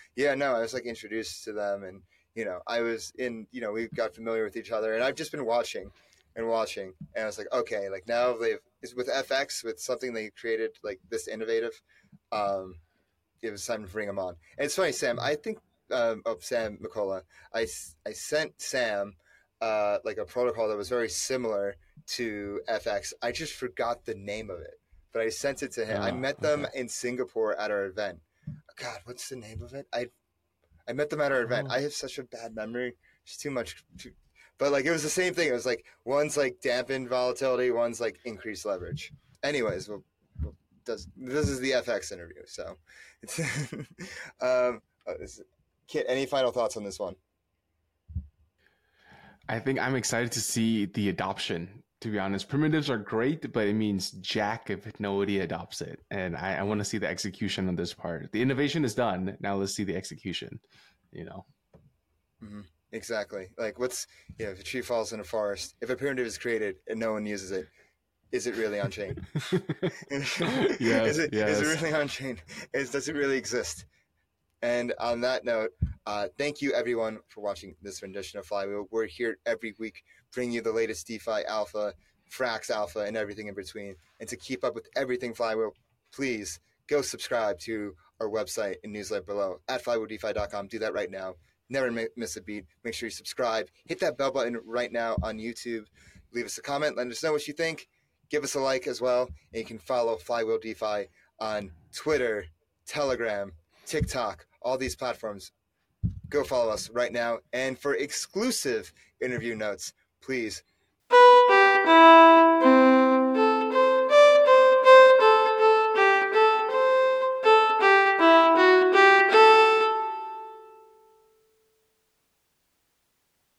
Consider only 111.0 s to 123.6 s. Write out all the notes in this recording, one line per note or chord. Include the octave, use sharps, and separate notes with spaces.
B4
G4
E4
C4
A4
C5
D5
C5
C5
A4
A4
G4
A4
C5
A4
G4
E4
F#4
G4
A4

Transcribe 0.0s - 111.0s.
Yeah, no, I was like introduced to them and you know, I was in, you know, we got familiar with each other, and I've just been watching and watching, and I was like, okay, like now they've with FX with something they created like this innovative. Um, it was time to bring them on. And it's funny, Sam. I think um, oh, Sam McCullough. I I sent Sam uh, like a protocol that was very similar to FX. I just forgot the name of it, but I sent it to him. Oh, I met them okay. in Singapore at our event. God, what's the name of it? I I met them at our event. Oh. I have such a bad memory. It's too much. Too, but like it was the same thing. It was like one's like dampened volatility, one's like increased leverage. Anyways, well, does this is the FX interview, so it's um, uh, Kit. Any final thoughts on this one? I think I'm excited to see the adoption. To be honest, primitives are great, but it means jack if nobody adopts it. And I, I want to see the execution on this part. The innovation is done. Now let's see the execution. You know. Mm-hmm. Exactly. Like, what's you know, if a tree falls in a forest, if a primitive is created and no one uses it, is it really on chain? yes, is, it, yes. is it really on chain? Is, does it really exist? And on that note, uh, thank you everyone for watching this rendition of Flywheel. We're here every week, bringing you the latest DeFi Alpha, Frax Alpha, and everything in between. And to keep up with everything Flywheel, please go subscribe to our website and newsletter below at flywheeldefi.com. Do that right now. Never miss a beat. Make sure you subscribe. Hit that bell button right now on YouTube. Leave us a comment. Let us know what you think. Give us a like as well. And you can follow Flywheel DeFi on Twitter, Telegram, TikTok, all these platforms. Go follow us right now. And for exclusive interview notes, please